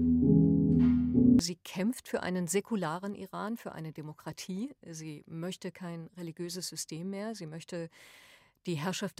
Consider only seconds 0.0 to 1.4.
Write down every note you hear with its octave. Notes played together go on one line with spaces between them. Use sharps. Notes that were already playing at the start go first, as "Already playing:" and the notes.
Already playing: E2
C#3 E3 G#3
E2
B2 A3 C#4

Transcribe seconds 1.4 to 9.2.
sie kämpft für einen säkularen Iran, für eine Demokratie. Sie möchte kein religiöses System mehr. Sie möchte die Herrschaft